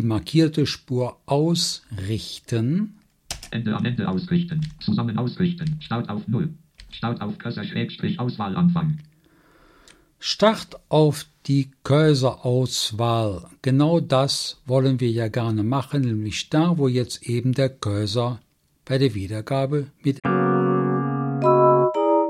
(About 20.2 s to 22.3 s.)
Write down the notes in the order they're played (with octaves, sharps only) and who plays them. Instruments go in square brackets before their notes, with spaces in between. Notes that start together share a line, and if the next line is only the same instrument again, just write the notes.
[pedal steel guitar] C#3 A#3 B3 [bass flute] F#3 [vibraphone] D6
[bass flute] F#4 [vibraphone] D#5 B5 E6
[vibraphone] E4 D5 A#5 [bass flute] G#4